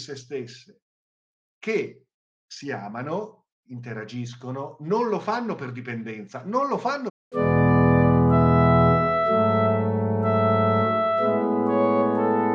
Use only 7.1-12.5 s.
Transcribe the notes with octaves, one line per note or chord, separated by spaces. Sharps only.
E2 B2 G#3 B3 D5
E5
G#2 F#3 A3
E5
A2 G#3 B3
C#5
A4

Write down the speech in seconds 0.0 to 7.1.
se stesse che si amano, interagiscono, non lo fanno per dipendenza, non lo fanno